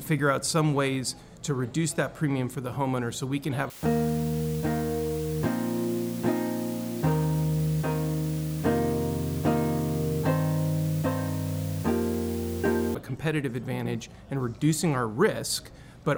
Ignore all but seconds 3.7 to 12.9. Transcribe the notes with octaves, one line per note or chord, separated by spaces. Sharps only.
D#2 D#3 A#3
D#2 D#3 A#3
A#2 F3 C4 D#4
A#2 F3 C4 D#4
D#2 D#3 C4 D#4 A#4
D#2 D#3 C4 D#4 A#4
F2 C3 D#3 A#3 D#4
F2 C3 D#3 A#3 D#4
G2 D#3 C4 D#4 C5
G2 D#3 C4 D#4 C5
F2 F3 A#3 D#4 G4
F2 F3 A#3 D#4 G4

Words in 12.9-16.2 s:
a competitive advantage in reducing our risk but